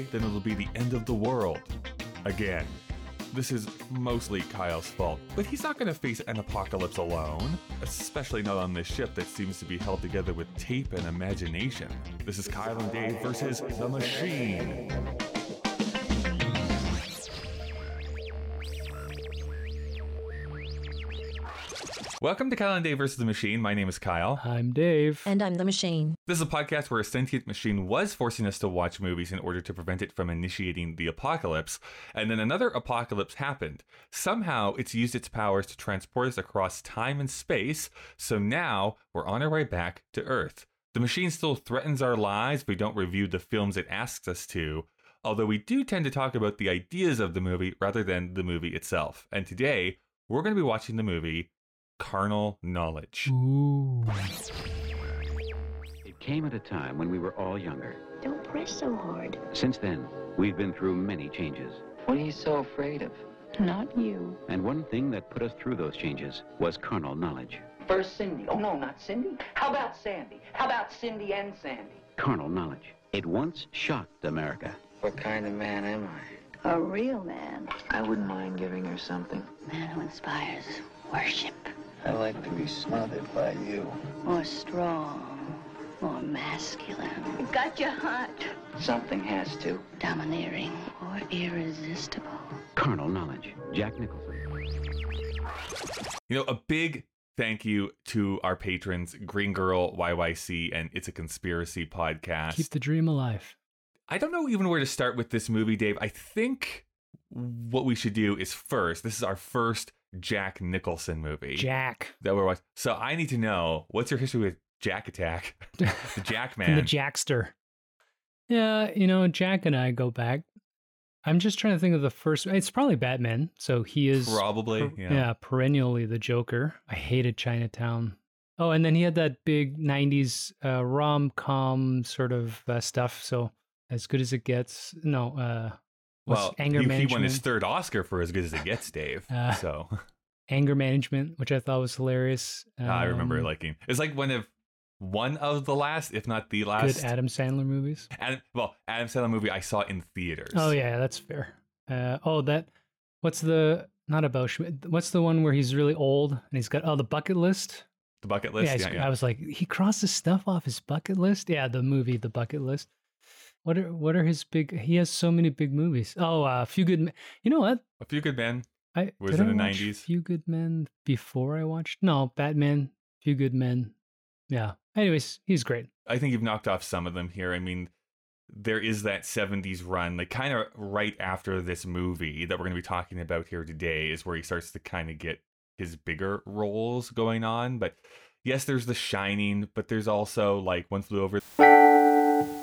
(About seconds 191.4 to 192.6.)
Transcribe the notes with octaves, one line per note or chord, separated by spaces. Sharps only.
D4 A4 F#5 G5 B6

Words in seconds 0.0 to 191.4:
then it'll be the end of the world. Again. This is mostly Kyle's fault, but he's not going to face an apocalypse alone, especially not on this ship that seems to be held together with tape and imagination. This is Kyle and Dave versus the machine. Welcome to Kyle and Dave versus the Machine. My name is Kyle. I'm Dave. And I'm the machine. This is a podcast where a sentient machine was forcing us to watch movies in order to prevent it from initiating the apocalypse, and then another apocalypse happened. Somehow, it's used its powers to transport us across time and space, so now we're on our way back to Earth. The machine still threatens our lives if we don't review the films it asks us to, although we do tend to talk about the ideas of the movie rather than the movie itself. And today, we're going to be watching the movie Carnal Knowledge. Ooh. It came at a time when we were all younger. Don't press so hard. Since then, we've been through many changes. What are you so afraid of? Not you. And one thing that put us through those changes was carnal knowledge. First Cindy. Oh, no, not Cindy. How about Sandy? How about Cindy and Sandy? Carnal knowledge. It once shocked America. What kind of man am I? A real man. I wouldn't mind giving her something. Man who inspires worship. I like to be smothered by you. More strong. More masculine. Got you hot. Something has to. Domineering or irresistible. Carnal knowledge. Jack Nicholson. You know, a big thank you to our patrons, Green Girl, YYC, and It's a Conspiracy podcast. Keep the dream alive. I don't know even where to start with this movie, Dave. I think what we should do is first, this is our first Jack Nicholson movie Jack. that we're watching. So I need to know what's your history with Jack Attack, the Jack Man, the Jackster. Yeah, you know, Jack and I go back. I'm just trying to think of the first. It's probably Batman. So he is Probably, per- yeah. perennially the Joker. I hated Chinatown. Oh, and then he had that big '90s uh, rom com sort of uh, stuff. So as good as it gets. No, uh, what's well, anger he, he won his third Oscar for as good as it gets, Dave. Uh, so anger management, which I thought was hilarious. I remember Um, liking. It's like one of one of the last, if not the last. good Adam Sandler movies. Adam, well, Adam Sandler movie I saw in theaters. Oh yeah, that's fair. Uh, oh, that what's the not about Schmidt? What's the one where he's really old and he's got oh the bucket list? the bucket list. yeah, Yeah, yeah. I was like, he crosses stuff off his bucket list. Yeah, the movie, the bucket list. What are what are his big? He has so many big movies. Oh, uh, a few good. Men. You know what? A few good men. I Was it I the 90s? Few Good Men before I watched. No, Batman. Few Good Men. Yeah. Anyways, he's great. I think you've knocked off some of them here. I mean, there is that 70s run, like kind of right after this movie that we're going to be talking about here today, is where he starts to kind of get his bigger roles going on. But yes, there's The Shining, but there's also like One Flew Over